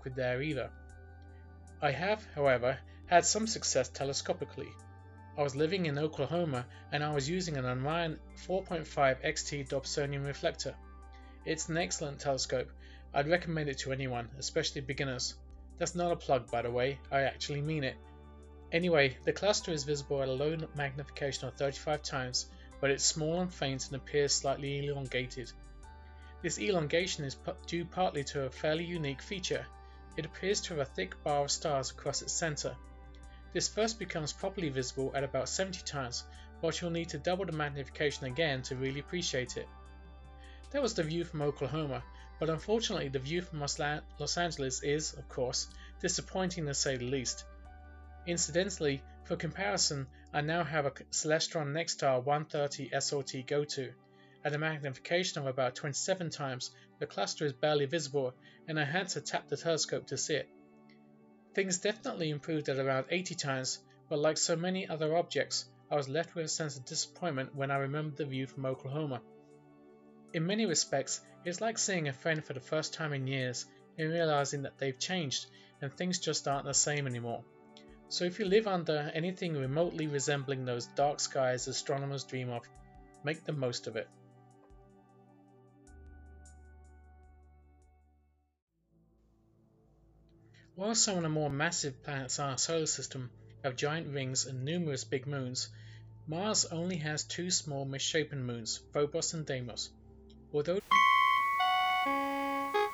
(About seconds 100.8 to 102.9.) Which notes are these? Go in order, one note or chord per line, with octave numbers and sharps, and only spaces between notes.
C6 C#6 B6 C#7
F#5
C#7
C#4
G#4